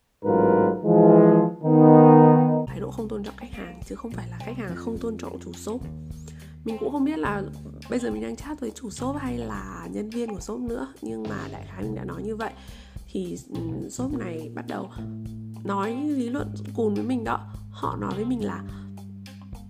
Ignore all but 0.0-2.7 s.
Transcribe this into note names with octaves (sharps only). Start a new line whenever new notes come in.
A1 G#2 F#3 F4 A#4 B4
E3 F3 G#3
D#3 B3 D#4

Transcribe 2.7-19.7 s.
thái độ không tôn trọng khách hàng chứ không phải là khách hàng không tôn trọng chủ shop mình cũng không biết là bây giờ mình đang chat với chủ shop hay là nhân viên của shop nữa, nhưng mà đại khái mình đã nói như vậy. Thì shop này bắt đầu nói lý luận cùn với mình đó. Họ nói với mình là